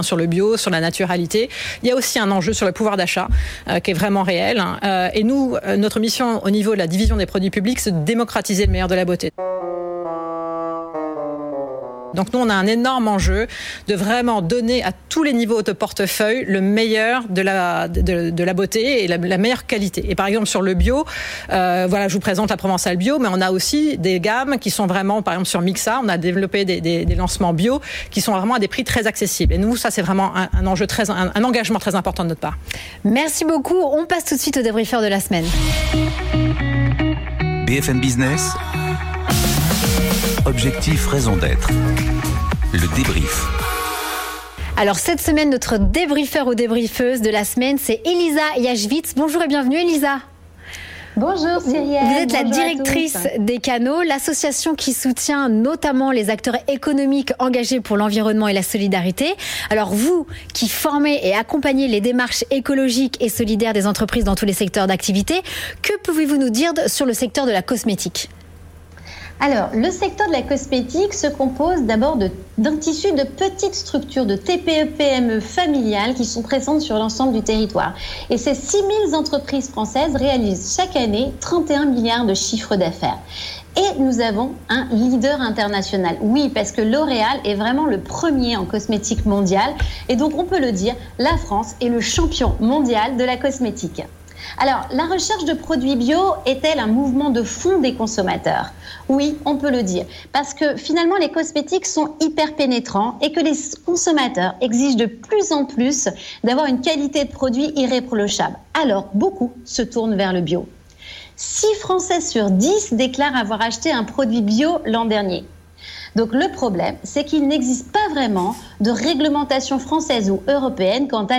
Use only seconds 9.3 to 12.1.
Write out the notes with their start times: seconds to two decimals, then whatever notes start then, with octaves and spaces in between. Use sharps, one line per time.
9.38 F#3
9.60 F3
10.05 E3
10.94 D#3
11.16 D3
11.37 D3
11.52 C#3
11.66 C3
11.81 B2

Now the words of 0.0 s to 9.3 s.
sur le bio, sur la naturalité. Il y a aussi un enjeu sur le pouvoir d'achat euh, qui est vraiment réel. Hein. Et nous, notre mission au niveau de la division des produits publics, c'est de démocratiser le meilleur de la beauté.